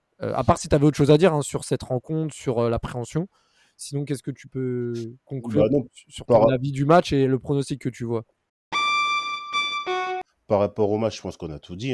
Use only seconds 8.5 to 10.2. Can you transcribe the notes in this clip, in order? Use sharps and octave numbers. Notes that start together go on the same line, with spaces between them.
D6
D6
F#4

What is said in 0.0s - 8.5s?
euh, à part si tu avais autre chose à dire hein, sur cette rencontre, sur euh, l'appréhension. Sinon, qu'est-ce que tu peux conclure Bah non, sur ton avis du match et le pronostic que tu vois?